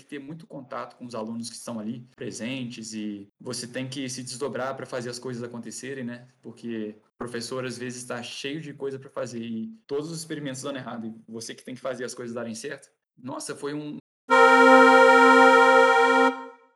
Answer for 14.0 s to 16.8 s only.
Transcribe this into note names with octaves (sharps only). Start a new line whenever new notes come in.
C4 A#4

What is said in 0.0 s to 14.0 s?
ter muito contato com os alunos que estão ali presentes e você tem que se desdobrar para fazer as coisas acontecerem, né? Porque o professor às vezes está cheio de coisa para fazer e todos os experimentos dando errado e você que tem que fazer as coisas darem certo nossa, foi um,